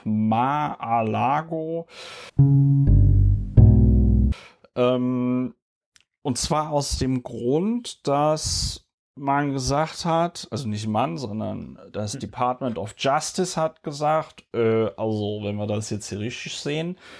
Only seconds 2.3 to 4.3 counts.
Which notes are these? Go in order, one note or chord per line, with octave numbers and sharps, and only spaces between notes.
C#3
G1
B1 G#2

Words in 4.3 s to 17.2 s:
Ähm, und zwar aus dem Grund, dass man gesagt hat, also nicht Mann, sondern das hm. Department of Justice hat gesagt, äh, also wenn wir das jetzt hier richtig sehen,